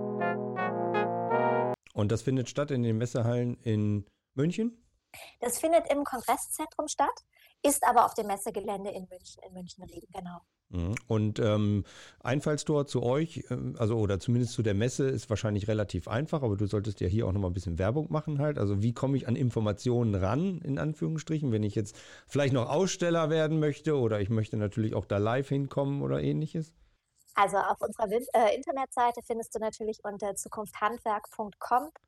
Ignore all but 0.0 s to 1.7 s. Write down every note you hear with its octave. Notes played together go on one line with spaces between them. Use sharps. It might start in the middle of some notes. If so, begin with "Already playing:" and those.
Already playing: B2 G#3
F3 F4
A#2 F3 F#3 G#3 F#4
G#3 G#4
B2 G#3 A#3 A#4